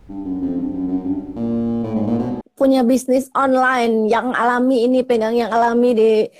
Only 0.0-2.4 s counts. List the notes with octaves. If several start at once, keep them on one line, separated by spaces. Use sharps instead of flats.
G2
F#2
F2
G2
F#2
F#2
G2
A#2
A2
G#2
A#2
B2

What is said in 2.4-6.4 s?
punya bisnis online yang alami ini pegang yang alami di